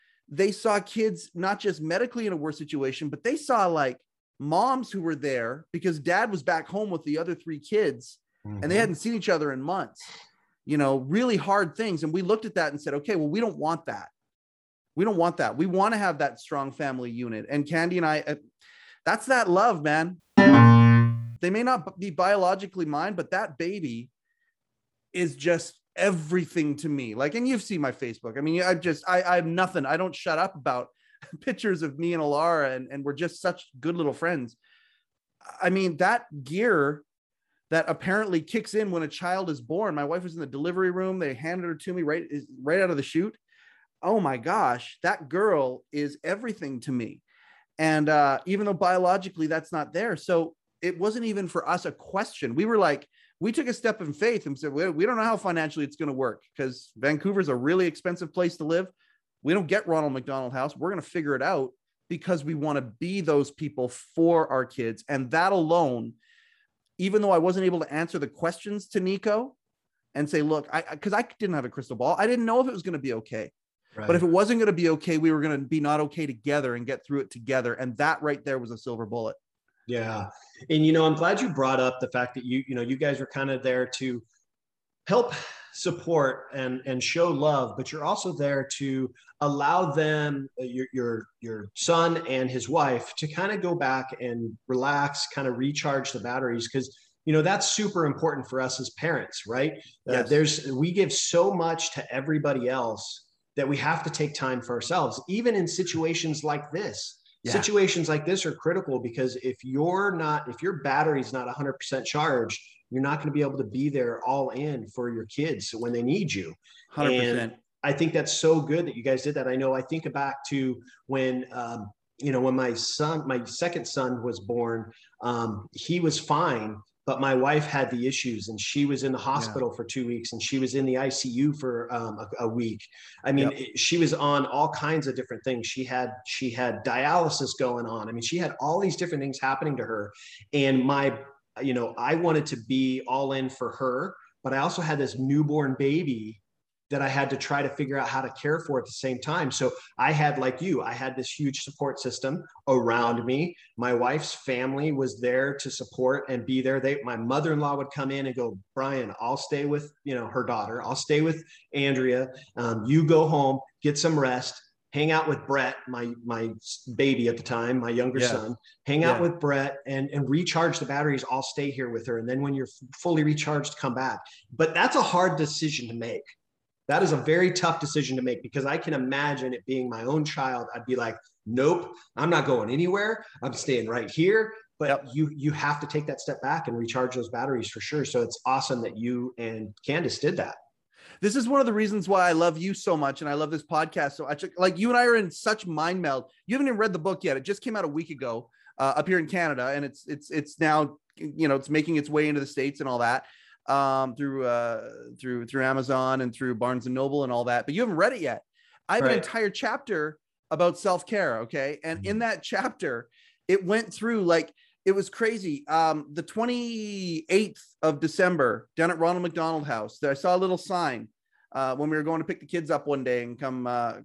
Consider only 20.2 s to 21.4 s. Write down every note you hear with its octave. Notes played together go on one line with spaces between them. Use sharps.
G3
C#3
A#2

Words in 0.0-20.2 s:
they saw kids not just medically in a worse situation, but they saw like moms who were there because dad was back home with the other three kids mm-hmm. and they mm-hmm. hadn't seen each other in months. You know, really hard things. And we looked at that and said, okay, well, we don't want that. We don't want that. We want to have that strong family unit. And Candy and I, uh, that's that love, man.